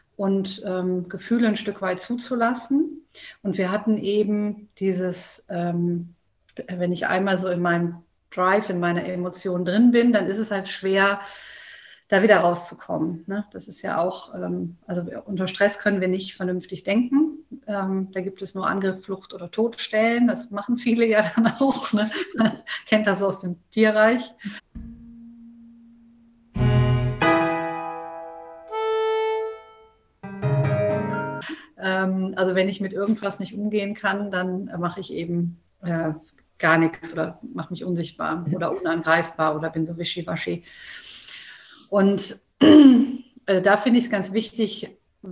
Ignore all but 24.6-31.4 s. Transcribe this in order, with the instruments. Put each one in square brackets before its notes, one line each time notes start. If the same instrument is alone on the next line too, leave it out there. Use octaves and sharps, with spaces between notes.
[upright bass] A#3
[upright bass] F1 [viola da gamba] B2 G#3
[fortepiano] E3 [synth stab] B4 E5 G5 [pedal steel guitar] G#5 B5 D#6
[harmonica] A4
[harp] G3
E1 C#3 D#5
G#2 G3 C#5 D#5 A#6 D7
G3 A3 C4 D#4
F6 G6 G#6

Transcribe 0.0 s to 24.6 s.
und ähm, Gefühle ein Stück weit zuzulassen. Und wir hatten eben dieses ähm, wenn ich einmal so in meinem Drive, in meiner Emotion drin bin, dann ist es halt schwer, da wieder rauszukommen. Ne? Das ist ja auch, ähm, also unter Stress können wir nicht vernünftig denken. Ähm, da gibt es nur Angriff, Flucht oder Todstellen. Das machen viele ja dann auch. Ne? Kennt das aus dem Tierreich.